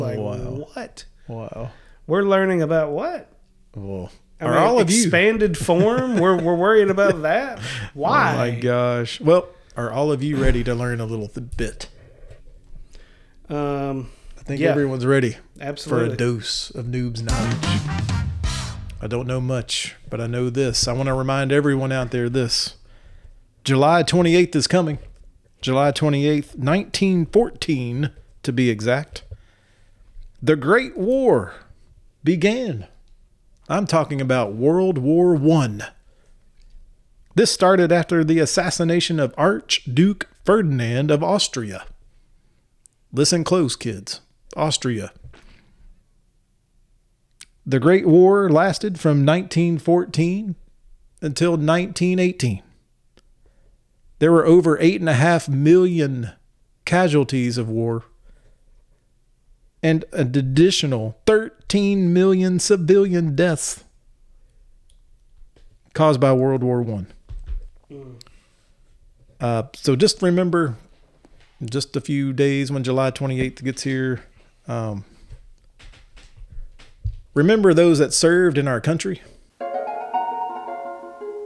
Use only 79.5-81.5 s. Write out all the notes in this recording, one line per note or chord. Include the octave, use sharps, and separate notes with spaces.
F4 C#5 F5
A#4 D#5 F#5
F5 G#5
A#4 F#5 A#5
F4 F#5 A#5
A#4
A#5
F4
F#5 A#5
F4 C#5 F5
F4
F4
G#4